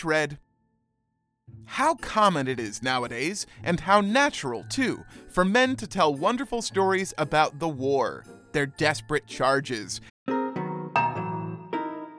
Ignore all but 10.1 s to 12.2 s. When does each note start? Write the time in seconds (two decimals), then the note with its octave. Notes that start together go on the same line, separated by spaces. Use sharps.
10.28 C4 G#4 A#4
10.56 D#3 F#3 B3
10.96 D#2 B2 A#5
11.15 A2 E3 F#3
11.73 D#4 E4 A#4